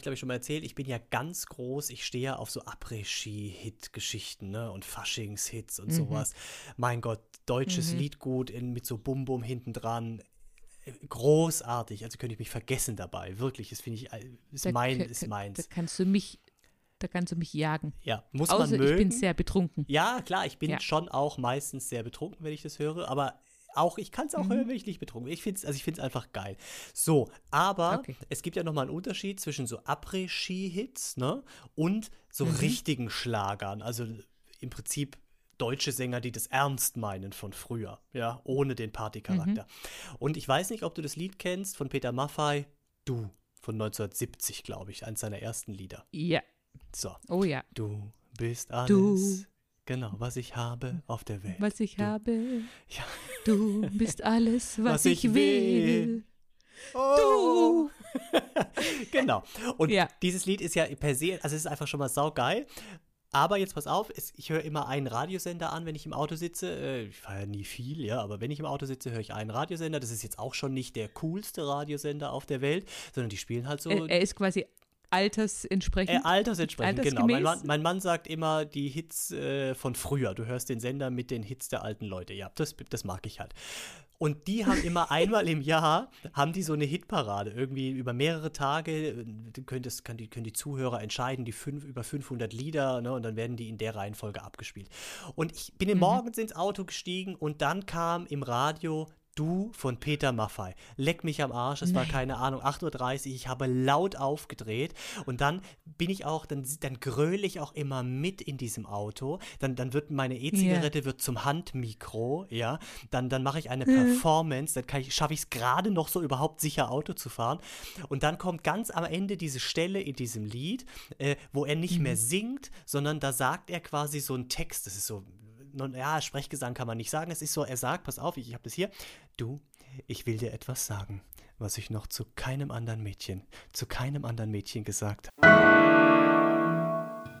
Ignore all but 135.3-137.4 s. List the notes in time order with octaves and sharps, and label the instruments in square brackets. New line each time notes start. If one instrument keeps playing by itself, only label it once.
[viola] D3 A#3 [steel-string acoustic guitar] E3 G#3 [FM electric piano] E5 C#6 [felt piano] F#6 B6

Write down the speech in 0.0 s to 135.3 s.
glaube ich schon mal erzählt, ich bin ja ganz groß, ich stehe ja auf so Après-Ski-Hit-Geschichten, ne, und Faschings-Hits und sowas. Mein Gott, deutsches Liedgut in, mit so Bum-Bum hinten dran. Großartig, also könnte ich mich vergessen dabei. Wirklich, das finde ich, äh, ist Da mein, ist meins. Da kannst du mich, da kannst du mich jagen. Ja, muss Außer man mögen. ich bin sehr betrunken. Ja, klar, ich bin Ja. schon auch meistens sehr betrunken, wenn ich das höre, aber auch, ich kann es Mhm. auch hören, wenn ich nicht betrunken bin. Ich finde es also ich find's einfach geil. So, aber Okay. es gibt ja nochmal einen Unterschied zwischen so Après-Ski-Hits, ne, und so Mhm. richtigen Schlagern. Also im Prinzip deutsche Sänger, die das ernst meinen von früher, ja, ohne den Partycharakter. Mhm. Und ich weiß nicht, ob du das Lied kennst von Peter Maffay, Du, von 1970, glaube ich, eines seiner ersten Lieder. Ja. So. Oh ja. Du bist alles. Du. Genau, was ich habe auf der Welt. Was ich du. habe. Ja. Du bist alles, was, Was ich ich will. Oh. genau. Und Ja. dieses Lied ist ja per se, also es ist einfach schon mal saugeil. Aber jetzt pass auf, ich höre immer einen Radiosender an, wenn ich im Auto sitze. Äh, Ich fahre ja nie viel, ja, aber wenn ich im Auto sitze, höre ich einen Radiosender. Das ist jetzt auch schon nicht der coolste Radiosender auf der Welt, sondern die spielen halt so Er, er ist quasi altersentsprechend. Äh, altersentsprechend, genau. Mein Mann, mein Mann sagt immer die Hits äh, von früher. Du hörst den Sender mit den Hits der alten Leute. Ja, das, das mag ich halt. Und die haben immer einmal im Jahr, haben die so eine Hitparade. Irgendwie über mehrere Tage äh, können, das, kann die, können die Zuhörer entscheiden, die fünf, über 500 Lieder, ne, und dann werden die in der Reihenfolge abgespielt. Und ich bin morgens ins Auto gestiegen und dann kam im Radio Du von Peter Maffay. Leck mich am Arsch, es war keine Ahnung, 8.30 Uhr, ich habe laut aufgedreht und dann bin ich auch, dann, dann gröle ich auch immer mit in diesem Auto, dann, dann wird meine E-Zigarette wird zum Handmikro, ja, dann, dann mache ich eine Performance, dann kann ich, schaffe ich es gerade noch so überhaupt sicher Auto zu fahren. Und dann kommt ganz am Ende diese Stelle in diesem Lied, äh, wo er nicht mehr singt, sondern da sagt er quasi so einen Text, das ist so ja, Sprechgesang kann man nicht sagen. Es ist so, er sagt, pass auf, ich, ich habe das hier. Du, ich will dir etwas sagen, was ich noch zu keinem anderen Mädchen, zu keinem anderen Mädchen gesagt